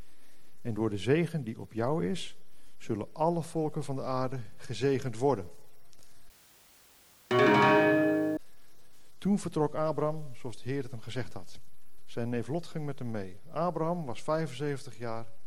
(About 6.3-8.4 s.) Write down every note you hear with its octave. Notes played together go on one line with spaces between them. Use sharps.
B2
C#3
G#2
C#3
D#3